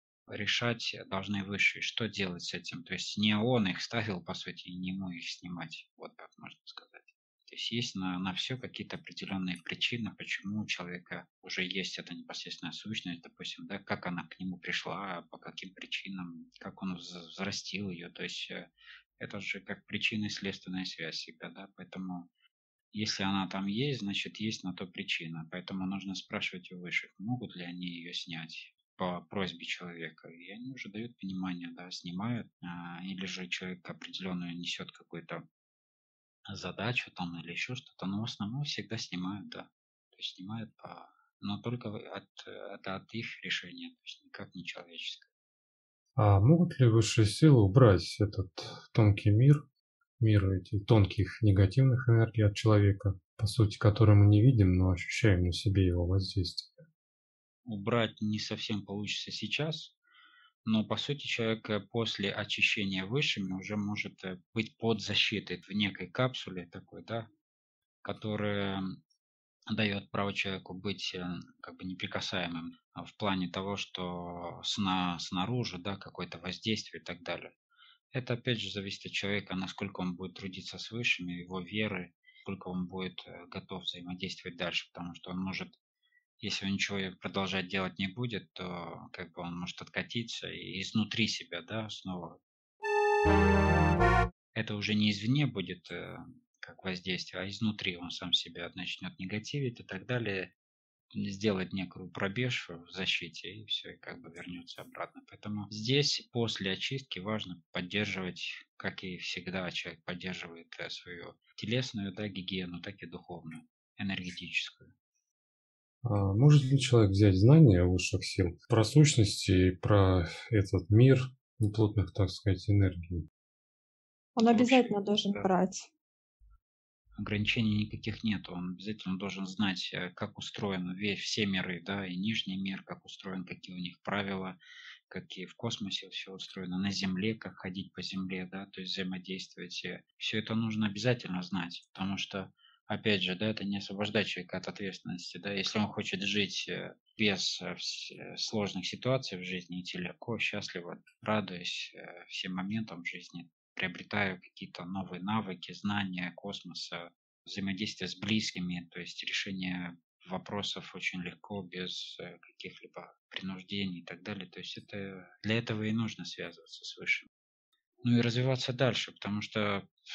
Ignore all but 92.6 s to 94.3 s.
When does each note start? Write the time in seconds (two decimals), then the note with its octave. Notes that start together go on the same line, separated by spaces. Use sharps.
92.83 G#4 A5
93.25 E2 D#3 G3
93.67 F3
93.99 A1 F4 F#4 A#4